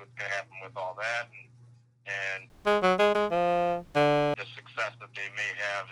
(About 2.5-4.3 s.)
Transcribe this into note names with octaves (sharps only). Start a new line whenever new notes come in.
G#3
F#3
G#3
G#3
F3
D3